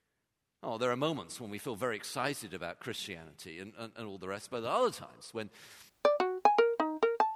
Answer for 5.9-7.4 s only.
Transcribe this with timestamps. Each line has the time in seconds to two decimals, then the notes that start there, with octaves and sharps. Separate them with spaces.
6.05 D5
6.20 F#4
6.45 G#5
6.58 A#4
6.80 D#4
7.03 A#4
7.20 A5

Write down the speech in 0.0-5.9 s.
Oh, there are moments when we feel very excited about Christianity and, and, and all the rest, but there are other times when,